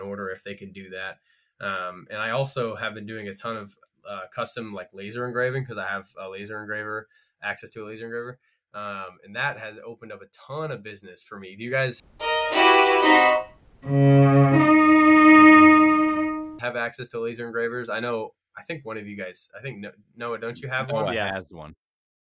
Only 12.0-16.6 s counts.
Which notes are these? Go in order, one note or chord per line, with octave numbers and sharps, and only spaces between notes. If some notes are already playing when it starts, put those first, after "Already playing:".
A#4 D#5
E4 F#4 G4 B4
C4 D#4 F#4 D#5 B5
C#3
D#4